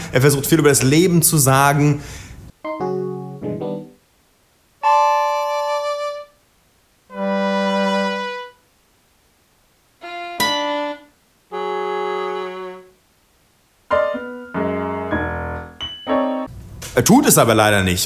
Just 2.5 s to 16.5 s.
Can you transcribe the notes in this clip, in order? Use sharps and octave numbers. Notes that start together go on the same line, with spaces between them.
D#4 C6
C#3 F#3 C#4 F#4 G#4
G2 B2 D3 E3 G#3
D#3 G3 B3 D4
D5 A5 C6
G3 B4
F4
D4 B5
F#3 G#4
A4 D5 D#5 C6 F6
B3
F#2 G#3
E1 G#6
F#7
C4 D#4 A4 C#5 D5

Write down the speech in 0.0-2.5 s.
Er versucht viel über das Leben zu sagen.